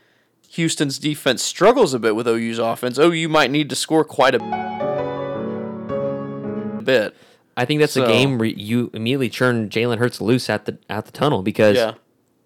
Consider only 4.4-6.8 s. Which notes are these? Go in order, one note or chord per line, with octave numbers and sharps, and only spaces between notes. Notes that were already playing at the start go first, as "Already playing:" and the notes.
Already playing: A2 F#3 G#5
F#5
C#3 F#3 D5
B4
C#5
A2 F#3
C#3 G#3 C#5
A2 G#3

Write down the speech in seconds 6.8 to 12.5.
bit. I think that's a game where you immediately turn Jalen Hurts loose at the at the tunnel because Yeah.